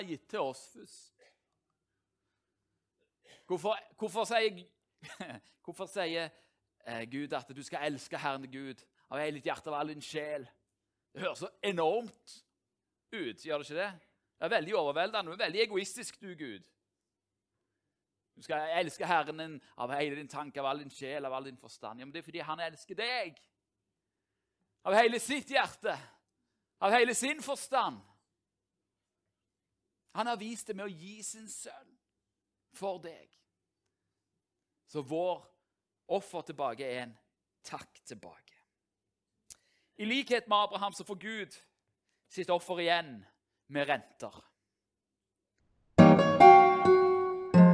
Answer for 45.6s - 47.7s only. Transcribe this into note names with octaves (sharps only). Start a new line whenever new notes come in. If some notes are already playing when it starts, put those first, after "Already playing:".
E3 G3 A#3 D#4 C#5
C#5
F#4 F5 G5
F#4
F3 G#3